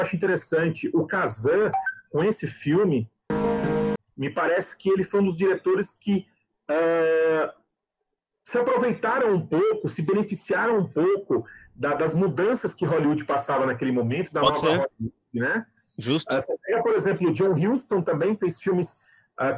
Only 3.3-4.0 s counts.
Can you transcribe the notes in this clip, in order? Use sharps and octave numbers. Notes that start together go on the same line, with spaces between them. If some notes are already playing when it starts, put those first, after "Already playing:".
Already playing: F2 D#3 G#3
A#3
D#3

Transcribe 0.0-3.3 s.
eu acho interessante. O Kazan, com esse filme,